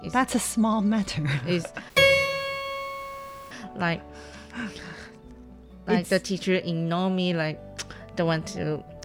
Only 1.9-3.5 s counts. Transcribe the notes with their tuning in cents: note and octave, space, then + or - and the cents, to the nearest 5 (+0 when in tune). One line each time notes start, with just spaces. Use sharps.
C#5 -15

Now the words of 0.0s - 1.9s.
It's, That's a small matter. it's